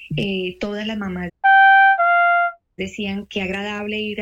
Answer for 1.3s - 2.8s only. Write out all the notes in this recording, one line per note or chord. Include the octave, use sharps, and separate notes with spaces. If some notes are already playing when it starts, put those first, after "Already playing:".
G5
F5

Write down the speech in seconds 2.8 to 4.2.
decían que agradable ir